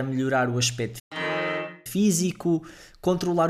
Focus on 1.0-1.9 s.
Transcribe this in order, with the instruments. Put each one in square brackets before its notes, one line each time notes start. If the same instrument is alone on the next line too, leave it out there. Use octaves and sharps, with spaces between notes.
[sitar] F2 D#3